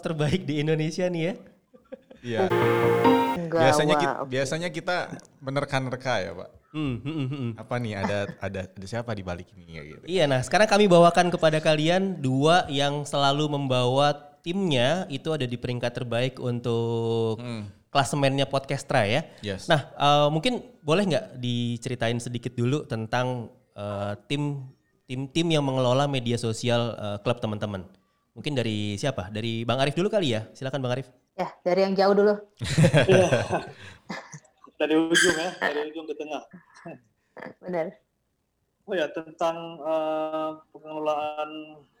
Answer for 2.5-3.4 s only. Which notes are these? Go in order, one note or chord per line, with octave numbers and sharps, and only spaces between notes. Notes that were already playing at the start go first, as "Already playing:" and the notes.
Already playing: A#2 F3 G#4
A#2
A#2
C4 A#4 A#5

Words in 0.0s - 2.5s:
terbaik di Indonesia nih ya. Iya.